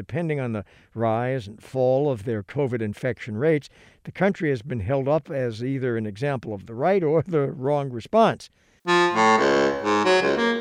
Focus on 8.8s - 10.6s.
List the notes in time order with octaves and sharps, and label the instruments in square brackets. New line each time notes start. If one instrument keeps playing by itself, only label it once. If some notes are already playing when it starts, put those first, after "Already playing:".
[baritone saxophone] F3
A2
C#2
G#2
F#3
C#2
A#3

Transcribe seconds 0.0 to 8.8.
depending on the rise and fall of their COVID infection rates, the country has been held up as either an example of the right or the wrong response.